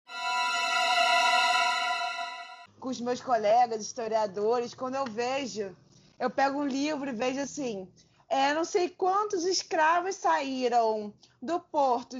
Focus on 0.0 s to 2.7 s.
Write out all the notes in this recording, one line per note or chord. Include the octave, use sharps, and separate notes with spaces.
F5 F#5 B5 E6 F6 B6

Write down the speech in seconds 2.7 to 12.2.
com os meus colegas historiadores, quando eu vejo, eu pego um livro e vejo assim, é, não sei quantos escravos saíram do porto